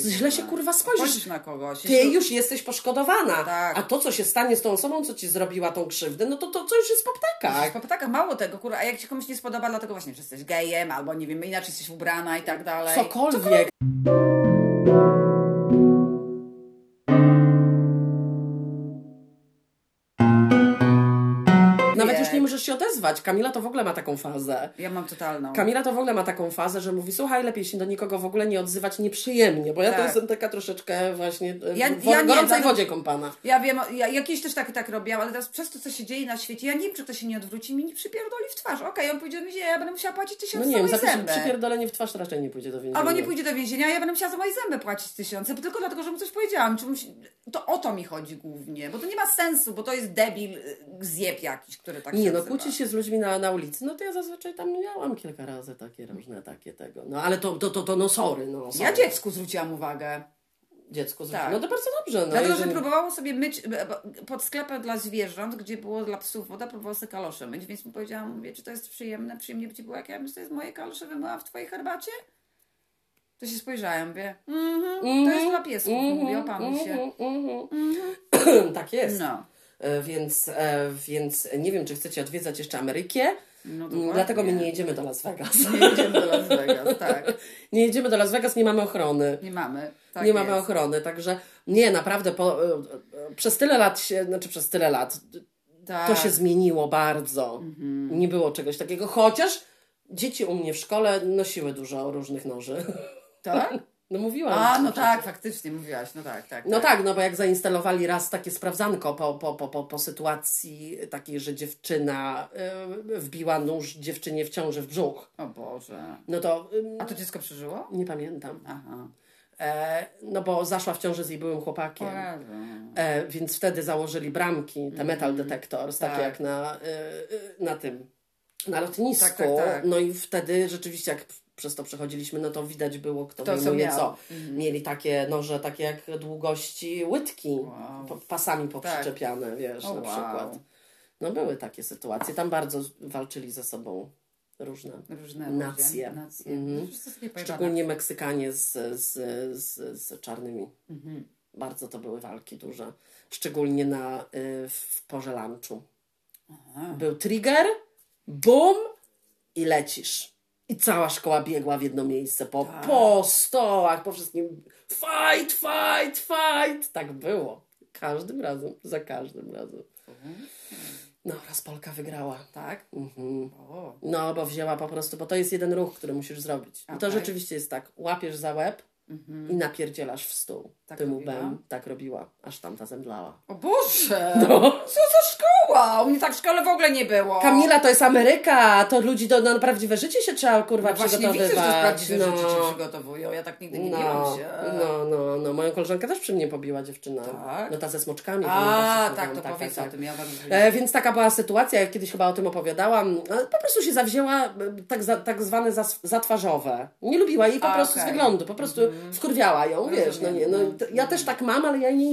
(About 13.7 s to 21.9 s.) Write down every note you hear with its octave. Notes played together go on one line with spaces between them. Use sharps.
C3
D#4 E4 F#4 C5 D5
F3 A3
E3 F#4 B4 C#5 E5
B3 F#4
D3 C4 D4 D#4
A#2
B3
B2
F#3
C5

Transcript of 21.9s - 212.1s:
Nawet już nie możesz się odezwać. Kamila to w ogóle ma taką fazę. Ja mam totalną. Kamila to w ogóle ma taką fazę, że mówi, słuchaj, lepiej się do nikogo w ogóle nie odzywać nieprzyjemnie, bo ja to Tak. jestem taka troszeczkę właśnie e, Ja- w ja nie, gorącej dlatego- wodzie kąpana. Ja wiem, ja jakieś też tak, tak robiłam, ale teraz przez to, co się dzieje na świecie, ja nie wiem, czy to się nie odwróci mi nie przypierdoli w twarz. Okej, on pójdzie do więzienia, ja będę musiała płacić tysiąc No nie za zęby. przypierdolenie w twarz raczej nie pójdzie do więzienia. Albo nie pójdzie do więzienia, ja będę musiała za moje zęby płacić tysiące, tylko dlatego, że mu coś powiedziałam. Czy się... To o to mi chodzi głównie, bo to nie ma sensu, bo to jest debil, y, zjeb jakiś, który tak Nie, no kłócić się z ludźmi na, na ulicy, no to ja zazwyczaj tam miałam kilka razy takie różne takie tego. No ale to, to, to, to no sorry, no sorry. Ja dziecku zwróciłam uwagę. Dziecko zwróci- Tak. No to bardzo dobrze. No, Dlatego, jeżeli- że próbowało sobie myć b- pod sklepem dla zwierząt, gdzie było dla psów woda, próbowało sobie kalosze myć, więc mu powiedziałam, mówię, czy to jest przyjemne? Przyjemnie by ci było, jak ja bym to jest moje kalosze wymyłam w twojej herbacie? To się spojrzałem, mówię, mhm, to jest dla piesków, mówię, opanuj się. Mhm. tak jest. No. E, Więc, e, więc nie wiem, czy chcecie odwiedzać jeszcze Amerykę. No Mm. Dlatego my nie jedziemy do Las Vegas. Nie jedziemy do Las Vegas, tak. Nie jedziemy do Las Vegas, nie mamy ochrony. Nie mamy. Tak nie mamy jest. ochrony, także nie, naprawdę po, e, e, przez tyle lat się, znaczy przez tyle lat Tak. to się zmieniło bardzo. Nie było czegoś takiego, chociaż dzieci u mnie w szkole nosiły dużo różnych noży. Tak? No mówiłam. A, no tak, faktycznie mówiłaś, no tak, tak. No tak, no bo jak zainstalowali raz takie sprawdzanko po, po, po, po, po sytuacji takiej, że dziewczyna y, wbiła nóż dziewczynie w ciąży w brzuch, O Boże. no to y, A to dziecko przeżyło? nie pamiętam. Aha. E, no bo zaszła w ciąży z jej byłym chłopakiem. E, więc wtedy założyli bramki, te metal detectors, takie Tak. jak na, y, na tym, na lotnisku. Tak, tak, tak. No i wtedy rzeczywiście jak przez to przechodziliśmy, no to widać było, kto To, wyjmuje co. Mieli takie noże, takie jak długości łydki, Wow. pasami poprzyczepiane, wiesz, O, na wow. przykład. No były takie sytuacje. Tam bardzo walczyli ze sobą różne Różne nacje. nacje. Mhm. Szczególnie Meksykanie z, z, z, z czarnymi. Mhm. Bardzo to były walki duże. Szczególnie na, y, w porze lunchu. Był trigger, boom i lecisz. I cała szkoła biegła w jedno miejsce po, Tak. po stołach, po wszystkim. Fight, fight, fight! Tak było. Każdym razem, za każdym razem. No, raz Polka wygrała. Tak? Mhm. O. No, bo wzięła po prostu, bo to jest jeden ruch, który musisz zrobić. I to rzeczywiście jest tak. Łapiesz za łeb i napierdzielasz w stół. Tak Tym robiła? łbem. Tak robiła, aż tamta zemdlała. O Boże! No. Co za szkoła? U mnie tak w szkole w ogóle nie było. Kamila, to jest Ameryka, to ludzi do, na prawdziwe życie się trzeba, kurwa, No właśnie widzę, przygotowywać. że to prawdziwe no. rzeczy cię przygotowują. Ja tak nigdy nie No, biłam się. no, no, no, moją koleżankę też przy mnie pobiła dziewczyna. Tak? No ta ze smoczkami. A, tak, to mówiłam. powiedz o tym. Ja E, więc taka była sytuacja, jak kiedyś chyba o tym opowiadałam. E, Po prostu się zawzięła e, tak, za, tak zwane zas, zatwarzowe. Nie lubiła jej po A, prostu. Mhm. z wyglądu, po prostu wkurwiała ją, wiesz, no nie, no, Rozumiem, t- ja też tak mam, ale ja nie